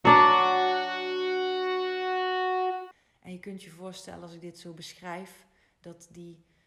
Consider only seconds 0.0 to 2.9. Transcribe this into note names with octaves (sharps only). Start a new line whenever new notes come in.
F#3 D4 F#4 D5